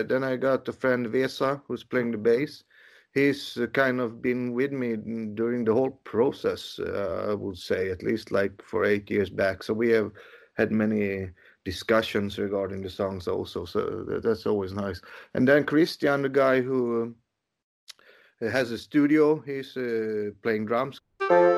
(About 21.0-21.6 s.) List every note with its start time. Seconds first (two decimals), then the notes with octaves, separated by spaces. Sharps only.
21.21 G4
21.29 F3 F4 A4